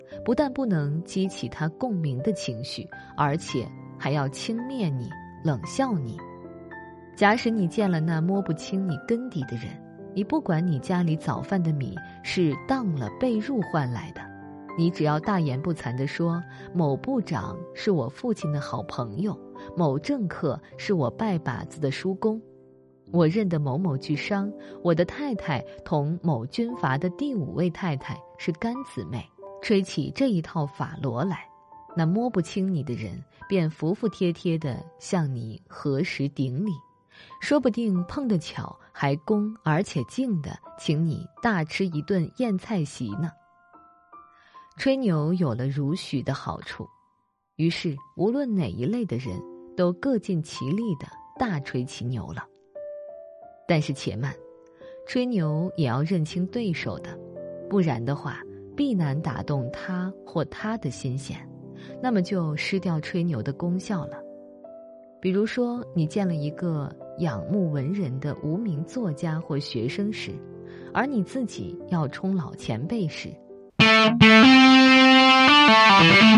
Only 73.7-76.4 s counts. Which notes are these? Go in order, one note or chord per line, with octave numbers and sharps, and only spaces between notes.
A3
A3
C4
D4
A3
G3
E3
G3
A3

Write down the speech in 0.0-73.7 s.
不但不能激起他共鸣的情绪，而且还要轻蔑你、冷笑你。假使你见了那摸不清你根底的人，你不管你家里早饭的米是当了被褥换来的。你只要大言不惭地说某部长是我父亲的好朋友，某政客是我拜把子的叔公，我认得某某巨商，我的太太同某军阀的第五位太太是干姊妹，吹起这一套法罗来，那摸不清你的人便服服帖帖地向你何时顶礼，说不定碰得巧还恭而且敬的请你大吃一顿宴菜席呢。吹牛有了如许的好处，于是无论哪一类的人都各尽其力的大吹其牛了。但是且慢，吹牛也要认清对手的，不然的话必难打动他或他的心弦，那么就失掉吹牛的功效了。比如说，你见了一个仰慕文人的无名作家或学生时，而你自己要冲老前辈时。